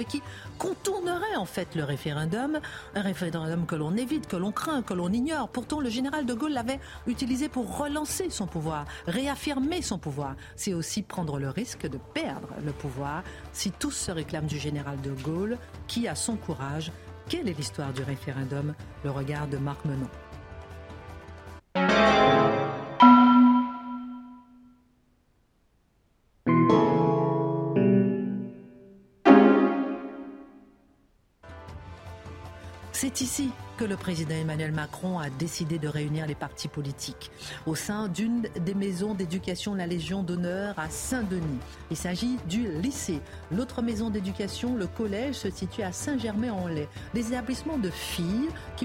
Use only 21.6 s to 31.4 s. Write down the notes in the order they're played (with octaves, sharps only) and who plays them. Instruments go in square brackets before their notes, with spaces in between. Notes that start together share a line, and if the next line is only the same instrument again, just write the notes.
[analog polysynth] F#3 C#4
C#2 A3 C#4 C5 D#5 D6
G#1 G#3 C4 D6
A2 C#3
[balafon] B3 B5
[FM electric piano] B2 E3 C6
[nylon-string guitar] C#3 E3 C#5 [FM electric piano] A4
[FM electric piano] B2 G3
[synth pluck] G#3 C4 C#4 D#4 F4 G4